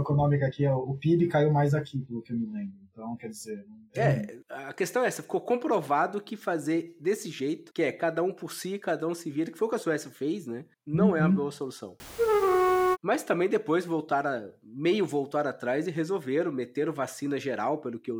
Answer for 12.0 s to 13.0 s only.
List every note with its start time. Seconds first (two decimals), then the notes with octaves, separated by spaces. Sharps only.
12.19 A#4
12.27 A4
12.32 G#4
12.41 G4
12.48 F#4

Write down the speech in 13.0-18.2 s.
Mas também depois voltaram, meio voltar atrás e resolveram, meteram vacina geral, pelo que eu